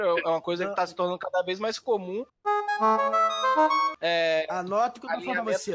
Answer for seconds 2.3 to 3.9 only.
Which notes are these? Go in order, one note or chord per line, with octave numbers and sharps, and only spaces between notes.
G#4
G#5
A3
C#5
E5
D#6
C5
D#4
C#6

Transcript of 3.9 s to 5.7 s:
É, Anote o que eu tô falando você.